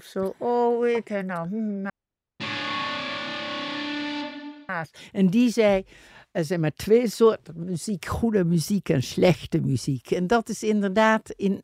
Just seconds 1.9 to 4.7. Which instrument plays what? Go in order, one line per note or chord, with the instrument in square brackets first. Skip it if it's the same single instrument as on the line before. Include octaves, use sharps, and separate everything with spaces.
[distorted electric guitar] D4 C#5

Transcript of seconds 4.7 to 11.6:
En die zei, er zijn maar twee soorten muziek. Goede muziek en slechte muziek. En dat is inderdaad, in,